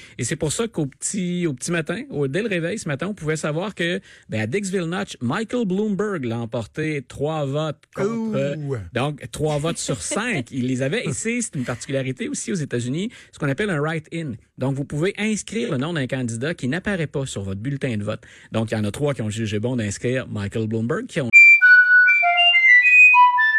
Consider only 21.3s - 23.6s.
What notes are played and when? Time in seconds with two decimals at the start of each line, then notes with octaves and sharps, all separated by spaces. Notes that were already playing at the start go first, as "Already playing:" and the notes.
21.33 D7
21.61 F#6
21.84 F#6
22.07 D7
22.23 F5
22.37 F7
22.53 C7
22.67 B6
22.83 D#7
23.14 B5
23.38 A6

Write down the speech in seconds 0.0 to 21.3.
Et c'est pour ça qu'au petit au petit matin, au, dès le réveil ce matin, on pouvait savoir que ben, à Dixville Notch, Michael Bloomberg l'a emporté trois votes contre... Ouh. Donc, trois votes sur cinq, il les avait. Et c'est c'est une particularité aussi aux États-Unis, ce qu'on appelle un write-in. Donc, vous pouvez inscrire le nom d'un candidat qui n'apparaît pas sur votre bulletin de vote. Donc, il y en a trois qui ont jugé bon d'inscrire Michael Bloomberg, qui, on